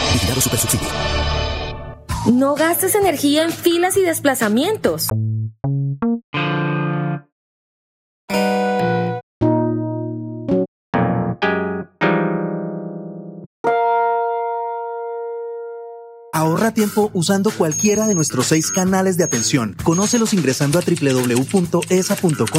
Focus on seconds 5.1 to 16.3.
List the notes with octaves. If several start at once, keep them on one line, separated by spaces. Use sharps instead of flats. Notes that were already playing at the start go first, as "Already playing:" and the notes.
A2
C#3
A#3
D3 F3
G3 D#4 B4 F#5
A#1
A#2 D#4
F#3 C#4
B1 F2 A#2
F#2 G#3 G4 G5 G#5
E3 F3 G3 G#3 D#4
A#4 F5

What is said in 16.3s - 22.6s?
Ahorra tiempo usando cualquiera de nuestros seis canales de atención. Conócelos ingresando a www.esa.com.co.